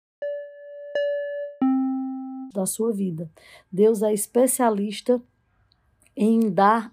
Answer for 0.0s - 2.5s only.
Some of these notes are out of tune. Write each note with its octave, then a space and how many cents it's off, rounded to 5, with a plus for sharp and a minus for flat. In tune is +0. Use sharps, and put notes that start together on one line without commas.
D5 -30
D5 -35
C4 +10